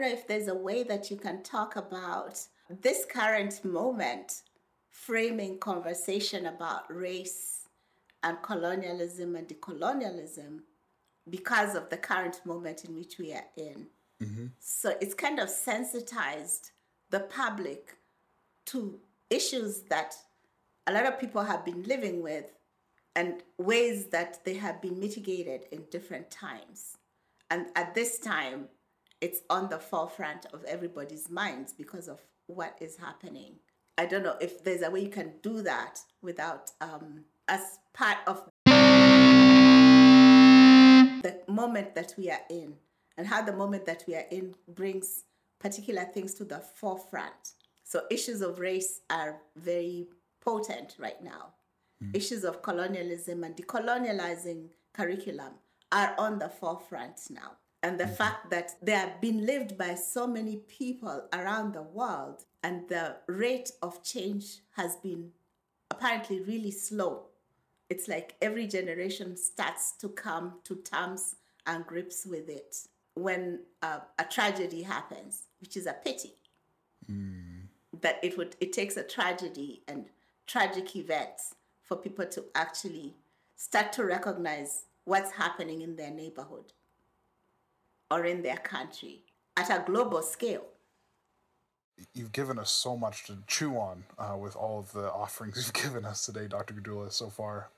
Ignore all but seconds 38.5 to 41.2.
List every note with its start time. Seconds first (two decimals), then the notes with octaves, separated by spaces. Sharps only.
38.67 C4 D5